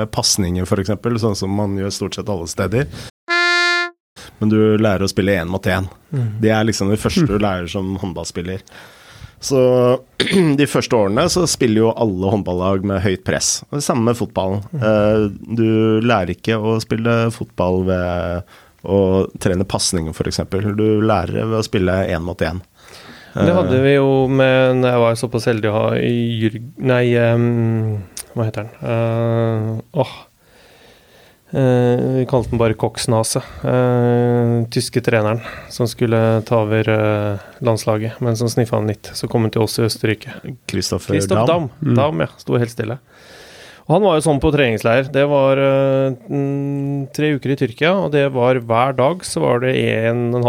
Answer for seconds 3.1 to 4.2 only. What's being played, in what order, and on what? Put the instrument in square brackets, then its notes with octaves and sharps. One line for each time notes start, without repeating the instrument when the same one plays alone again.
[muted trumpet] F4